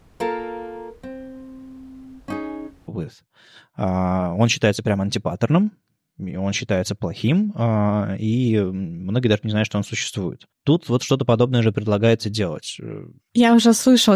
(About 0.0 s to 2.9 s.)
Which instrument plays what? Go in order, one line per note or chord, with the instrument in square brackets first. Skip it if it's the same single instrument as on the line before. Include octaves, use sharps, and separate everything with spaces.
[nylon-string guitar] A#3 F4 A4 A#4
C4
C#4 D#4 G#4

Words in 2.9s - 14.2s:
with. А, он считается прям антипаттерном, он считается плохим, а, и многие даже не знают, что он существует. Тут вот что-то подобное же предлагается делать. Я уже слышала